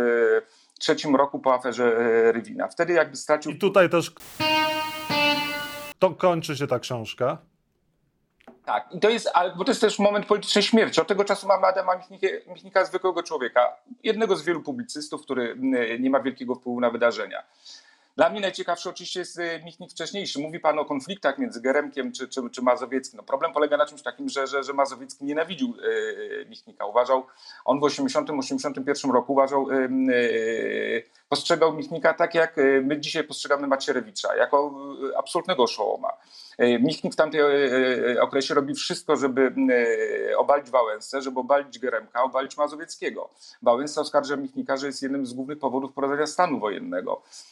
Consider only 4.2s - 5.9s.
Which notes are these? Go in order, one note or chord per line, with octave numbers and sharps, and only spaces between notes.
D#4
D4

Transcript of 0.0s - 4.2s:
2003 roku po aferze Rywina. Wtedy jakby stracił... I tutaj też